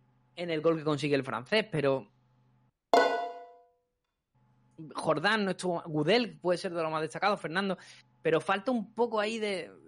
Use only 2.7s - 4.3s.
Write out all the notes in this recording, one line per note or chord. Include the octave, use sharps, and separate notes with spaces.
B4 F5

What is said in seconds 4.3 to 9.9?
Jordán no estuvo, Gudel puede ser de lo más destacado, Fernando, pero falta un poco ahí de,